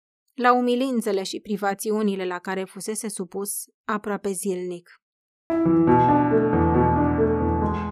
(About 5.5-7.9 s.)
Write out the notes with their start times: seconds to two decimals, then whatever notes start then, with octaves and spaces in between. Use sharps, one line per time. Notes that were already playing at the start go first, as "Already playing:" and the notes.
Already playing: E4
5.65 E3
5.87 B2
6.08 D4
6.31 A3
6.53 E2
6.74 B2
6.96 D4
7.18 A3
7.40 E2
7.62 G#3